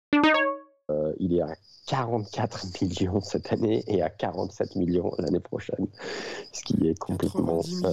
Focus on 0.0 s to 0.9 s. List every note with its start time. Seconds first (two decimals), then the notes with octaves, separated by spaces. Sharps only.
0.13 D4
0.23 D#4
0.34 C#5